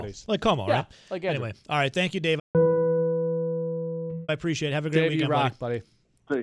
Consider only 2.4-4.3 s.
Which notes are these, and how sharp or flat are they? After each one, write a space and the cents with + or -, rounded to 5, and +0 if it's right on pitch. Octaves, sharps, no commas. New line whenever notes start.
E3 +0 B4 +0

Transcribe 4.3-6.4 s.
I appreciate it. Have a great Dave, you weekend, rock, buddy. buddy.